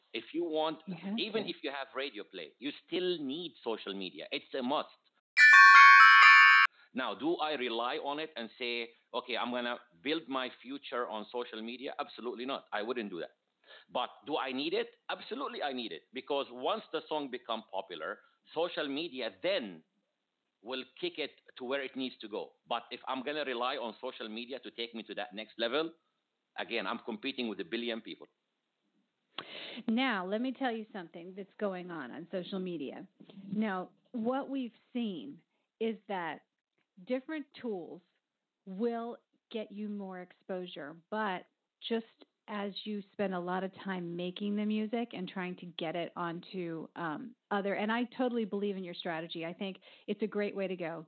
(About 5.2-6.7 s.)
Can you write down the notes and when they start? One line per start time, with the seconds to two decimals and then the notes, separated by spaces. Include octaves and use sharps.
5.37 F#6 A6 B6 D7
5.53 C#6 G6 A#6 D#7
5.74 C#6 F6 G#6 C7 C#7
6.00 E6
6.22 C#6 D#6 A6 C7 D7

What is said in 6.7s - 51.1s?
Now, do I rely on it and say, okay, I'm going to build my future on social media? Absolutely not. I wouldn't do that. But do I need it? Absolutely, I need it. Because once the song become popular, social media then will kick it to where it needs to go. But if I'm going to rely on social media to take me to that next level, again, I'm competing with a billion people. Now, let me tell you something that's going on on social media. Now, what we've seen is that different tools will get you more exposure, but just as you spend a lot of time making the music and trying to get it onto um, other, and I totally believe in your strategy. I think it's a great way to go.